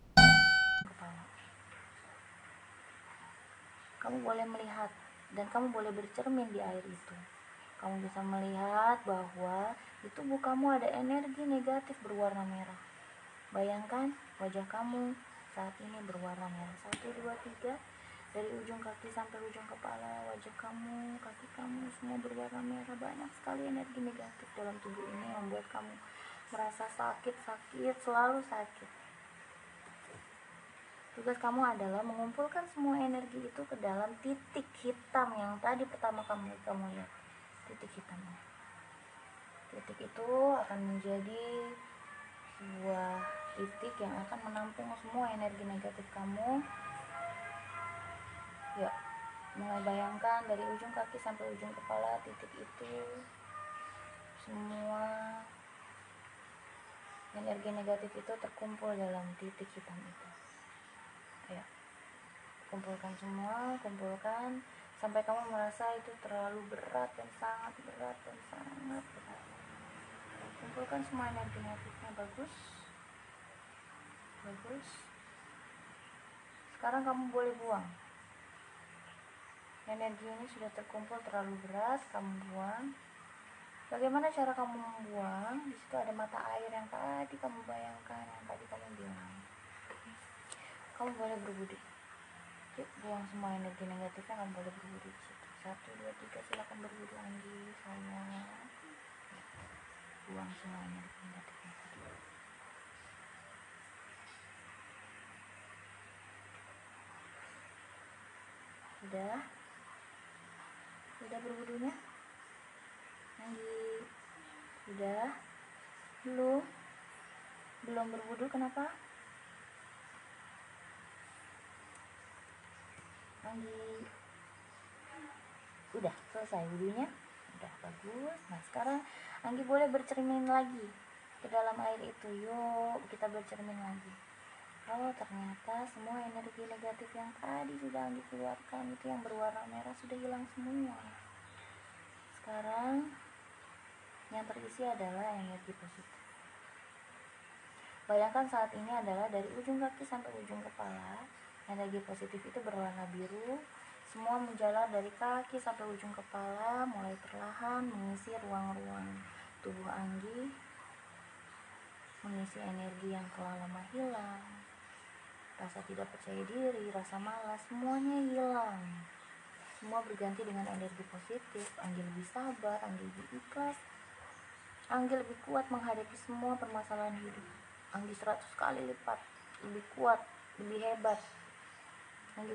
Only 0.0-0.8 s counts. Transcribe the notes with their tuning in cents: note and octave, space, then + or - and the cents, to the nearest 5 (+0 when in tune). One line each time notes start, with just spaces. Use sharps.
F#5 +45